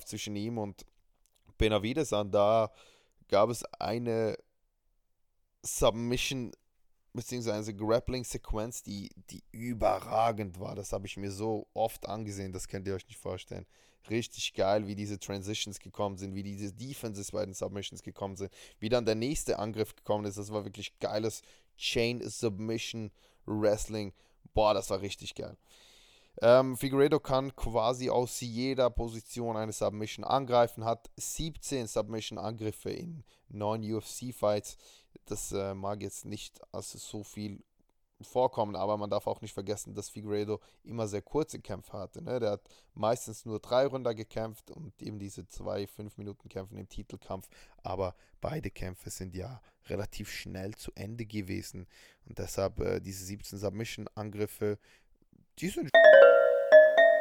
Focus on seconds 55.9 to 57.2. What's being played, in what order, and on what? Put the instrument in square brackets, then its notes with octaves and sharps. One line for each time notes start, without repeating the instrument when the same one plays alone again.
[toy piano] E5
D#5
C#5
B4
D#5
E5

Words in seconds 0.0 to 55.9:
zwischen ihm und Benavides an. Da gab es eine Submission bzw. Grappling-Sequenz, die, die überragend war. Das habe ich mir so oft angesehen, das könnt ihr euch nicht vorstellen. Richtig geil, wie diese Transitions gekommen sind, wie diese Defenses bei den Submissions gekommen sind, wie dann der nächste Angriff gekommen ist. Das war wirklich geiles Chain Submission Wrestling. Boah, das war richtig geil. Ähm, Figueredo kann quasi aus jeder Position eine Submission angreifen, hat 17 Submission-Angriffe in 9 UFC-Fights. Das äh, mag jetzt nicht als so viel vorkommen, aber man darf auch nicht vergessen, dass Figueredo immer sehr kurze Kämpfe hatte. Ne? Der hat meistens nur drei Runden gekämpft und eben diese zwei 5-Minuten-Kämpfe im Titelkampf, aber beide Kämpfe sind ja relativ schnell zu Ende gewesen und deshalb äh, diese 17 Submission-Angriffe die sind